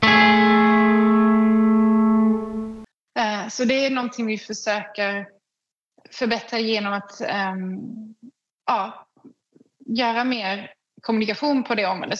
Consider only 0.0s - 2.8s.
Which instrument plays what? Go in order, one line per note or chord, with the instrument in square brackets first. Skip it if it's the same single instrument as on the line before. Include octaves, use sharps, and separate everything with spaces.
[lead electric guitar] A3 G#4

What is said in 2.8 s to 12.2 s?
Eh, så det är någonting vi försöker förbättra genom att ehm, ja, göra mer kommunikation på det området.